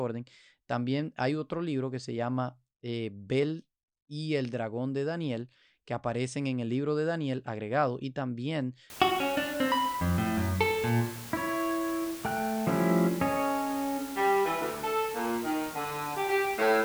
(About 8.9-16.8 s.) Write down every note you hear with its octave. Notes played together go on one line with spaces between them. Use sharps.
F#4
C#4
D4
C4
B5
F2
A2
F#2
A4
A#2
E4 C#5
A3 G5 F#6
F3 G3 A3 C#4 E4
C#4 A4 C#5 D#5 G#5
G3
E3
D2
A4
A#2
D#3
D3
G4
G4
A2